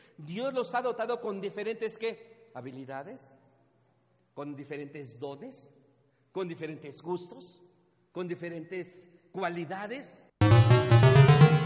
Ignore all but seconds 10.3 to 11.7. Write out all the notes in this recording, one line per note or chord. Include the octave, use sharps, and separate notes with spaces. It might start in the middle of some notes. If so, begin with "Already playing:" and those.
G#2
A#2
B2
A#2
C3
C#3
D3
D#3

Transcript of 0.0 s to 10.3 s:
Dios los ha dotado con diferentes, ¿qué? Habilidades, con diferentes dones, con diferentes gustos, con diferentes cualidades.